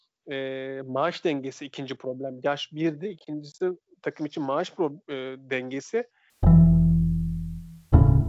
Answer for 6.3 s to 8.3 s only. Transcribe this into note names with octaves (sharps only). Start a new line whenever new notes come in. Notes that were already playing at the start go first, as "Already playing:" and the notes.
F1 E3
E1 D2 A2 C#3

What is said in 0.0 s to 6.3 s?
e, maaş dengesi ikinci problem. Yaş birdi. ikincisi takım için maaş pro, e, dengesi